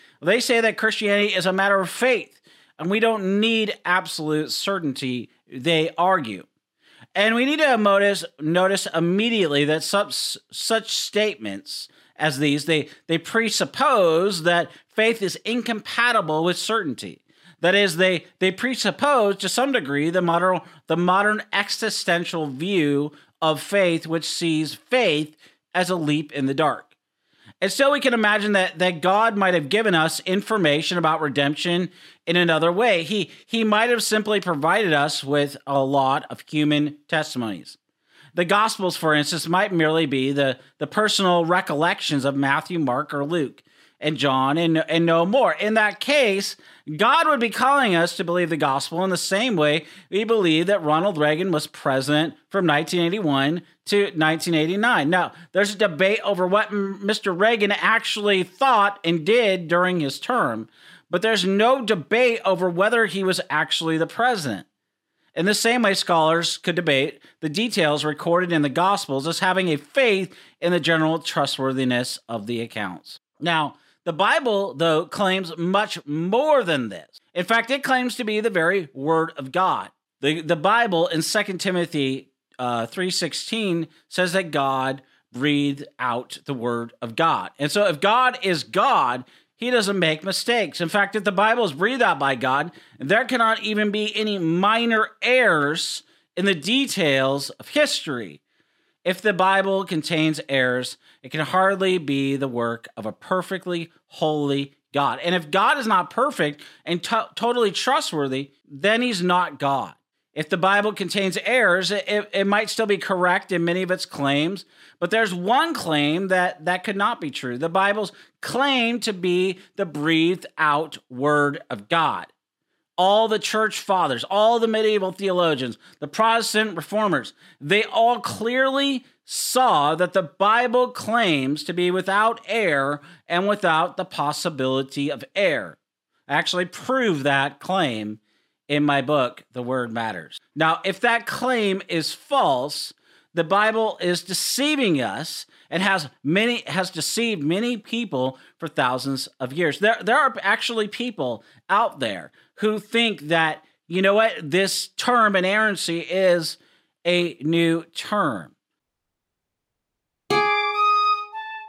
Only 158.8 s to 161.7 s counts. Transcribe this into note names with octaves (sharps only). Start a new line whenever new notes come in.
G#4 D6
D#6
A5